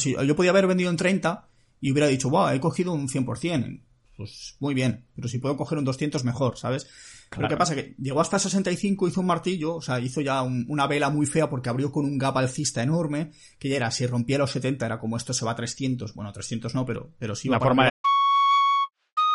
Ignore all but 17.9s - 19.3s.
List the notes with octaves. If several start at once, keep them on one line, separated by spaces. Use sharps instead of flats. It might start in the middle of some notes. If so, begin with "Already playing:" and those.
C#6
D#6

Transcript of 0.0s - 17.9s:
Si yo podía haber vendido en 30 y hubiera dicho, wow, he cogido un 100%. Pues muy bien, pero si puedo coger un 200 mejor, ¿sabes? Pero ¿qué pasa? Que llegó hasta 65, hizo un martillo, o sea, hizo ya un, una vela muy fea porque abrió con un gap alcista enorme, que ya era, si rompía los 70 era como esto se va a 300, bueno, 300 no, pero, pero sí La forma